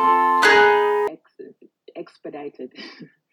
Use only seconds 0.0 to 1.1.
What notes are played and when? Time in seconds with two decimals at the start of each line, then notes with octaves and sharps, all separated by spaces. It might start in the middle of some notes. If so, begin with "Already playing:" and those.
Already playing: C4 F4 A4
0.42 B3 D#4 G#4 F#6